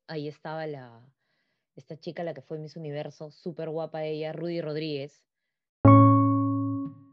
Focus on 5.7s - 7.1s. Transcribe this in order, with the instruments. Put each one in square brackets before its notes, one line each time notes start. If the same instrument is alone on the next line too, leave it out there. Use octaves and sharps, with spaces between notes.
[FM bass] A2 [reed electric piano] C#4 C#6